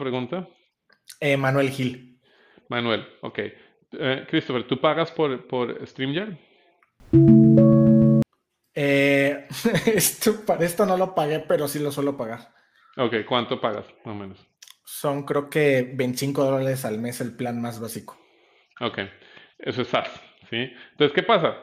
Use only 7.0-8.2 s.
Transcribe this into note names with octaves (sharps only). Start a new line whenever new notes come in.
C#3 E4
A3
E3
A3 C#5
C#3
A3
C#3